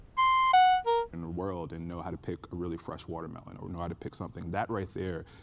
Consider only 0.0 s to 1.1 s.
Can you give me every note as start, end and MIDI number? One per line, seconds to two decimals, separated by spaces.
0.18 0.52 84
0.53 0.76 78
0.86 1.01 70